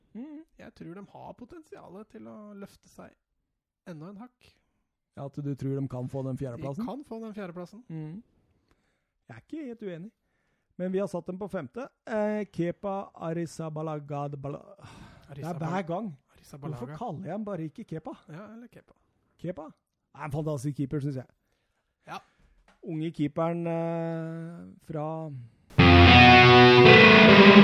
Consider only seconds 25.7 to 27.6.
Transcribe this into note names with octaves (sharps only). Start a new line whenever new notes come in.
F2
B3 F#4
A3 B3
G3 G#3